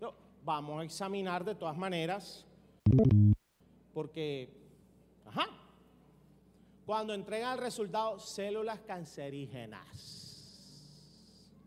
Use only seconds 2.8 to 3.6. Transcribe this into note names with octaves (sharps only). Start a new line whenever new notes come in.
G#2
C3
A3
C3
G#2